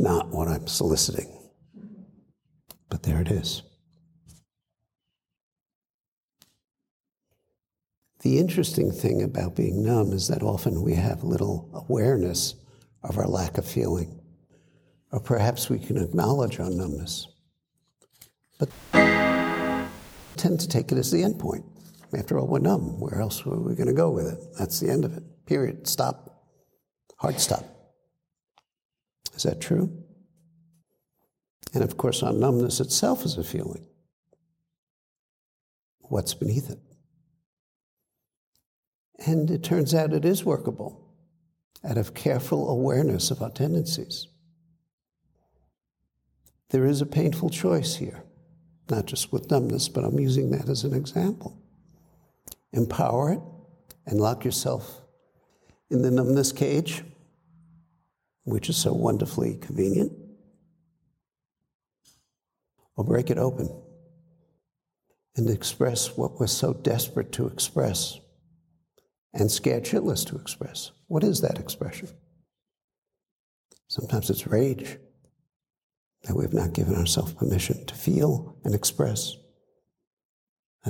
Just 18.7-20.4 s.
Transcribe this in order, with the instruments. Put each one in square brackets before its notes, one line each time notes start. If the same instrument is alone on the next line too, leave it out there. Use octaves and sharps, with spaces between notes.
[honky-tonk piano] F2 E3 G#3 D#5 B6 C7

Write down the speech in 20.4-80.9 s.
tend to take it as the end point. After all, we're numb. Where else were we going to go with it? That's the end of it. Period. Stop. Hard stop. Is that true? And of course, our numbness itself is a feeling. What's beneath it? And it turns out it is workable out of careful awareness of our tendencies. There is a painful choice here not just with numbness, but I'm using that as an example. Empower it and lock yourself in the numbness cage, which is so wonderfully convenient, or break it open and express what we're so desperate to express and scared shitless to express. What is that expression? Sometimes it's rage that we've not given ourselves permission to feel and express a